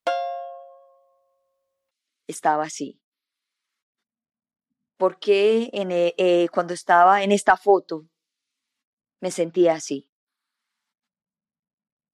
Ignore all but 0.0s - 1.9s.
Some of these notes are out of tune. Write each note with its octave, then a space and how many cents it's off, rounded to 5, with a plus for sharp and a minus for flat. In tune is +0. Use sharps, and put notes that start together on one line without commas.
C#5 -40 F5 +0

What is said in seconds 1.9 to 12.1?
estaba así? ¿Por qué en, eh, eh, cuando estaba en esta foto me sentía así?